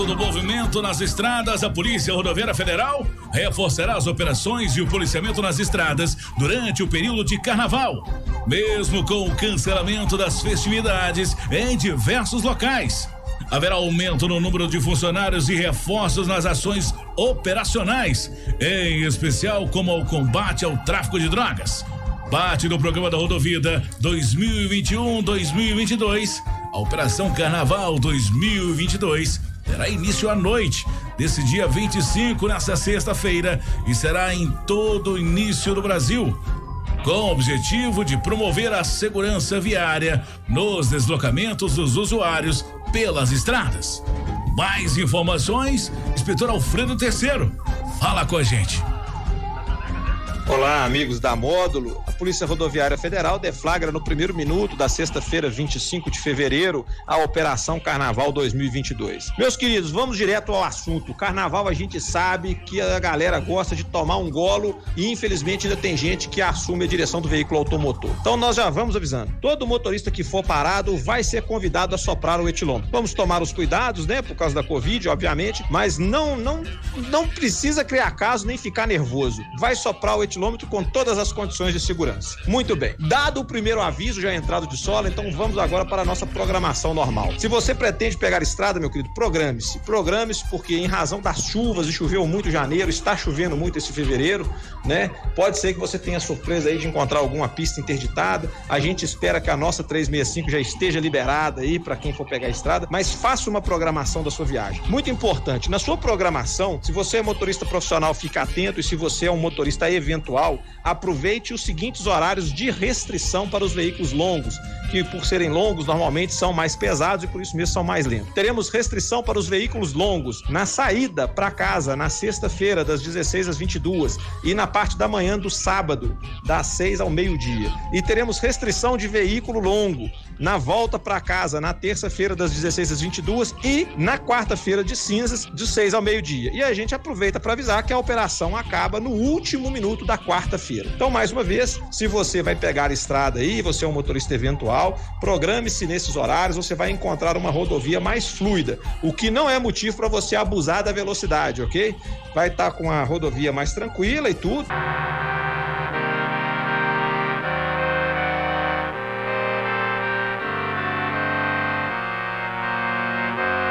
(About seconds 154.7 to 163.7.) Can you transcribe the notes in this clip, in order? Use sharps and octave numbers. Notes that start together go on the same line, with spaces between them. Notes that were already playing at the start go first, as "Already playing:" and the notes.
Already playing: D2 C3 D#3 F#4
G4
C3 D#3 G3 A#3 G4 A#4
G4 A#4
G4 A#4
D#2 D#3 F#3 C4 A#4 D5
C5 D#5
D5 F#5
A#2 G3 C4
C5 D#5
A4 C5
G4 A#4
G2 D3 A3 C4 G4 A#4
F#4 A4
C5 D#5
A#2 F#3 A#3
C5 D#5
F#2 F#3 A#3 C5 D#5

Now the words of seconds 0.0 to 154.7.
do movimento nas estradas, a Polícia Rodoviária Federal reforçará as operações e o policiamento nas estradas durante o período de carnaval, mesmo com o cancelamento das festividades em diversos locais. Haverá aumento no número de funcionários e reforços nas ações operacionais, em especial como o combate ao tráfico de drogas. Parte do programa da Rodovida 2021-2022, a Operação Carnaval 2022 terá início à noite desse dia 25, nessa sexta-feira, e será em todo o início do Brasil com o objetivo de promover a segurança viária nos deslocamentos dos usuários pelas estradas. Mais informações, inspetor Alfredo Terceiro. Fala com a gente. Olá, amigos da Módulo. Polícia Rodoviária Federal deflagra no primeiro minuto da sexta-feira, 25 de fevereiro, a Operação Carnaval 2022. Meus queridos, vamos direto ao assunto. Carnaval a gente sabe que a galera gosta de tomar um golo e infelizmente ainda tem gente que assume a direção do veículo automotor. Então nós já vamos avisando. Todo motorista que for parado vai ser convidado a soprar o etilômetro. Vamos tomar os cuidados, né, por causa da Covid, obviamente, mas não não não precisa criar caso nem ficar nervoso. Vai soprar o etilômetro com todas as condições de segurança. Muito bem. Dado o primeiro aviso já entrado de sola, então vamos agora para a nossa programação normal. Se você pretende pegar estrada, meu querido, programe-se. Programe-se porque em razão das chuvas e choveu muito em janeiro, está chovendo muito esse fevereiro, né? Pode ser que você tenha surpresa aí de encontrar alguma pista interditada. A gente espera que a nossa 365 já esteja liberada aí para quem for pegar a estrada, mas faça uma programação da sua viagem. Muito importante, na sua programação, se você é motorista profissional, fique atento e se você é um motorista eventual aproveite os seguintes horários de restrição para os veículos longos, que por serem longos normalmente são mais pesados e por isso mesmo são mais lentos. Teremos restrição para os veículos longos na saída para casa na sexta-feira das 16 às 22 e na parte da manhã do sábado das 6 ao meio-dia. E teremos restrição de veículo longo na volta para casa na terça-feira das 16 às 22 e na quarta-feira de cinzas de 6 ao meio-dia. E a gente aproveita para avisar que a operação acaba no último minuto da quarta-feira. Então, mais uma vez, se você vai pegar a estrada aí, você é um motorista eventual, programe-se nesses horários, você vai encontrar uma rodovia mais fluida, o que não é motivo para você abusar da velocidade, ok? Vai estar tá com a rodovia mais tranquila e tudo,